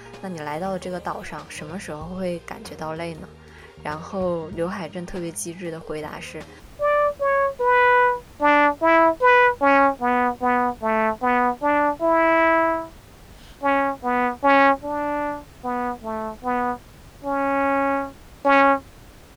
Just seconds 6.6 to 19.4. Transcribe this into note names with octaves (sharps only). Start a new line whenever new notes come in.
D5
C#5
B4
D4
E4
B4
C#4
B3
B3
A3
B3
D4
E4
C#4
B3
C#4
D4
B3
A3
B3
C#4
C#4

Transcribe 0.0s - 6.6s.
那你来到这个岛上，什么时候会感觉到累呢？然后刘海镇特别机智的回答是，